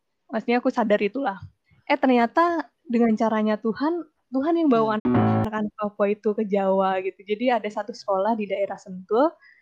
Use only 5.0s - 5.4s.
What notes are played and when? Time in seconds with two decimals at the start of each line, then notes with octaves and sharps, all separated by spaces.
5.05 B2
5.14 A1 A2